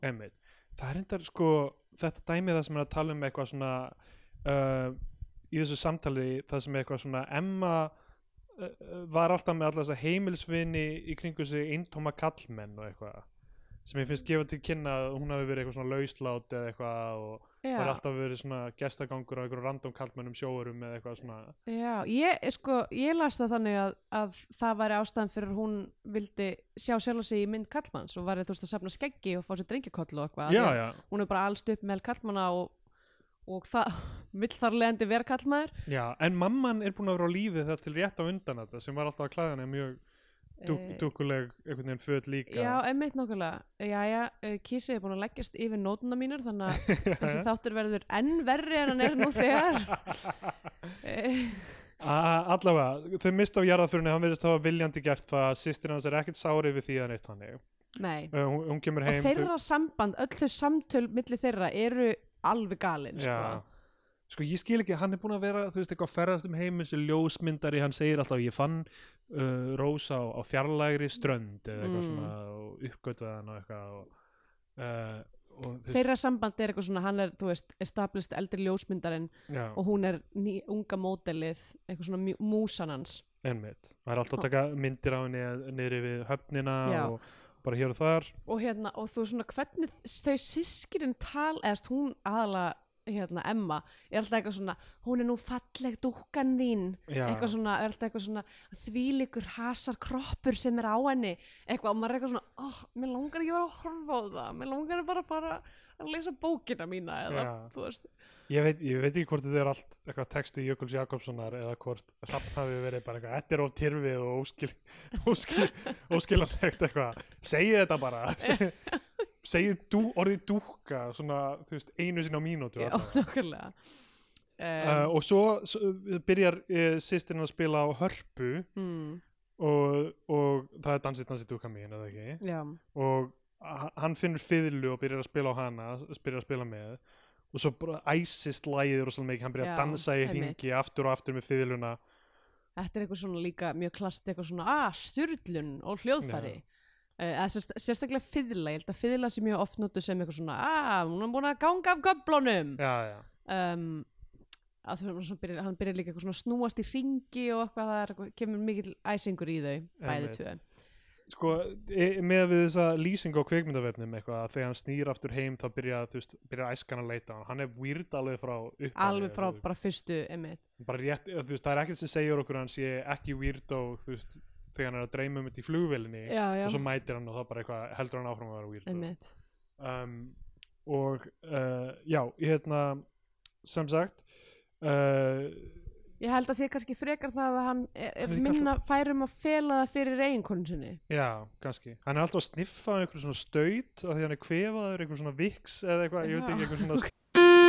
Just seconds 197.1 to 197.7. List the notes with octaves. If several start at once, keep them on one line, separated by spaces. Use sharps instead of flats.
F4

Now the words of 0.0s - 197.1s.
Einmitt. Það er endar sko, þetta dæmið það sem er að tala um eitthvað svona uh, í þessu samtali það sem er eitthvað svona Emma uh, var alltaf með alltaf þessa heimilsvini í kringu sig eintóma kallmenn og eitthvað sem ég finnst gefa til kynna að hún hafi verið eitthvað svona lauslátt eða eitthvað og Já. var alltaf verið svona gestagangur á einhverjum random kallmennum sjóurum eða eitthvað svona. Já, ég, sko, ég las það þannig að, að það væri ástæðan fyrir hún vildi sjá sjálf sig í mynd kallmanns og væri þú veist að safna skeggi og fá sér drengjakoll og eitthvað já, já, hún er bara allst upp með kallmanna og, og það vill þar leðandi vera kallmaður já, en mamman er búin að vera á lífi það til rétt á undan þetta sem var alltaf að klæða hana í mjög dúkuleg einhvern veginn föt líka. Já, emmitt nokkulega Já, já, Kísi er búin að leggjast yfir nótuna mínur þannig að þessi þáttur verður enn verri en hann er nú þegar. Eh, allavega, þau mist á jarðaförunni hann verðist hafa viljandi gert það sýstir hans er ekkert sárið við því að neitt hann kemur og þeirra samband öll þau samtöl milli þeirra eru alveg galin já, sko. Sko ég skil ekki hann er búin að vera, þú veist, eitthvað ferðast um heiminn sem ljósmyndari, hann segir alltaf ég fann uh, Rósa á, á fjarlægri strönd eða eitthvað Mm. svona og uppgötvaði hann og eitthvað og, uh, og veist, þeirra samband er eitthvað svona hann er, þú veist, established eldri ljósmyndarinn já, og hún er ný, unga módelið eitthvað svona mjú- músan hans einmitt það er alltaf að taka myndir á henni niðri við höfnina Já. og bara hér og þar og hérna, og þú svona hvernig þau sískirinn tal, eða st, hún aðalega hérna, Emma, er alltaf eitthvað svona hún er nú falleg dúkkan þín. Já. eitthvað svona, er alltaf eitthvað svona þvílíkur hasar kroppur sem er á henni. Eitthvað, og maður er eitthvað svona oh, mér langar ekki bara að horfa á það. Mér langar bara að fara að lesa bókina mína eða, Já. þú veist. Ég veit, ég veit ekki hvort þetta er allt eitthvað texti Jökuls Jakobssonar eða hvort hlapp hafi verið bara eitthvað þetta er of tyrfið og óskil, óskil, óskilanlegt eitthvað. Segið þetta bara segið dú, orðið dúkka svona, þú veist, einu sinni á mínútu já, nákvæmlega. Uh, um, og svo, svo byrjar uh, sýstirinn að spila á hörpu mm, og, og það er dansið dansið dúkka mín eða ekki? Já, og hann finnur fiðlu og byrjar að spila á hana byrjar að spila með. Og svo bara æsist lægið rosalega mikið, hann byrjar Já, að dansa í hringi aftur og aftur með fiðluna. Þetta er eitthvað svona líka mjög klast eitthvað svona, að, styrlun og hljóðfæri. Uh, eða sérst, sérstaklega fiðla, ég held að fiðla sé mjög oft notu sem eitthvað svona, að, hún er búin að ganga af göflunum. Já, já, um, að veist, byrjar, hann byrjar líka eitthvað svona snúast í ringi og eitthvað, það er, kemur mikill æsingur í þau, bæði tvö. Sko e- með við þessa lýsing á kveikmyndavefnum eitthvað að þegar hann snýr aftur heim þá byrja, veist, byrja æskan að leita hann. Er weird alveg frá upphafi alveg frá bara fyrstu einmitt. bara rétt, veist, það er ekkert sem segir okkur hann sé ekki weird og þú veist þegar hann er að dreyma um þetta í flugvélinni já, já, og svo mætir hann og þá bara eitthvað heldur hann áfram að vera weird og- um, og uh, já, hérna sem sagt uh, ég held að sé kannski frekar það að hann er, er Hann er líka minna færum að fela það fyrir eiginkonu sinni. Já, kannski. Hann er alltaf að sniffa á einhverjum svona staut af því hann er kvefaður, einhverjum svona viks eða eitthvað, ég veit ekki, einhverjum svona ok.